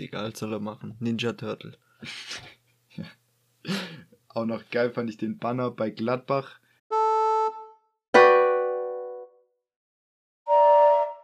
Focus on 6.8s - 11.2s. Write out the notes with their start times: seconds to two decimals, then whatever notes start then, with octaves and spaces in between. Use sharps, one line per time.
6.91 A4
8.14 F#4 B4 D5 G5
10.48 D5 E5 A#5